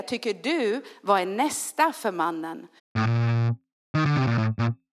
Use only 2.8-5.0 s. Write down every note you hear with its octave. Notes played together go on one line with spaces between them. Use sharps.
A2
A#2
D#3
D3
C3
A#2
A2
A#2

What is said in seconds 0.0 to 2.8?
tycker du var en nästa för mannen